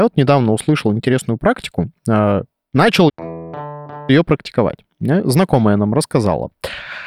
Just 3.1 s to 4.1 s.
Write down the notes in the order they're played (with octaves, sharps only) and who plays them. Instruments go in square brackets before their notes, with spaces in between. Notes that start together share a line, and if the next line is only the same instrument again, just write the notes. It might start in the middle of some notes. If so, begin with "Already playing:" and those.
[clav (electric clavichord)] E2
D3
D3